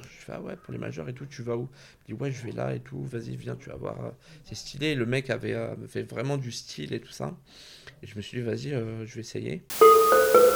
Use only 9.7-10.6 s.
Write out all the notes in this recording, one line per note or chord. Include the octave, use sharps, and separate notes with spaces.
A4
C5
B4